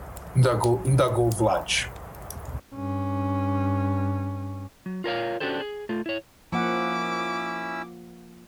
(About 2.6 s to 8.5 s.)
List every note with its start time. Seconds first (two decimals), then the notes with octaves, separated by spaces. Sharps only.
2.74 G2 C#4
4.86 F#3
5.04 F4 A#4 C#5 F5
5.40 C#4 D4 F#4 G4 A4 C5
5.60 G#4
5.89 A3 F4
6.06 E4 C#5
6.52 F3 A#3 C#4 E4 F#5 D6 E6